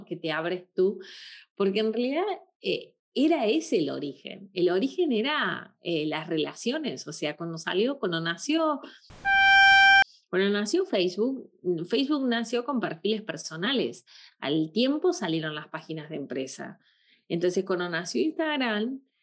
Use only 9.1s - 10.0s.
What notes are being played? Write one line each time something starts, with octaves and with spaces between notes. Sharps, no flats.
G5